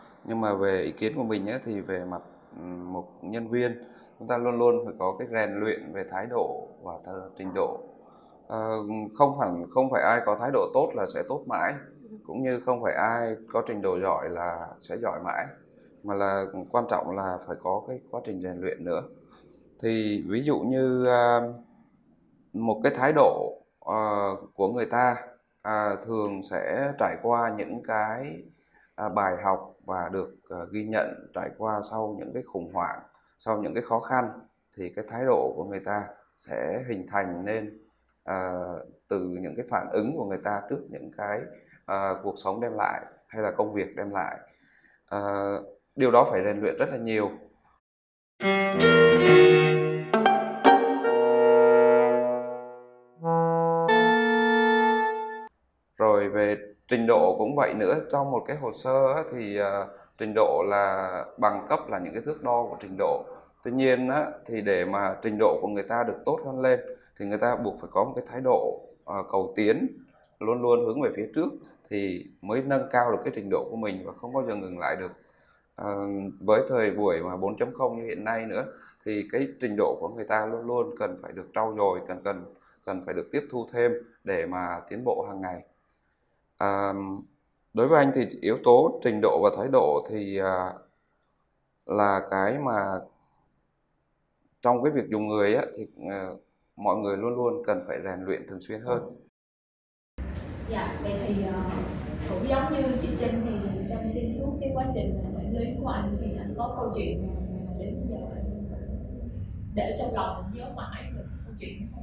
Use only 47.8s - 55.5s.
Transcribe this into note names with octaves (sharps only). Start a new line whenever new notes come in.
G3
E2 A#4
D#3 F#4
A3
G5
C#4 A#4 G5
B2 A#4
E3
A#3 A4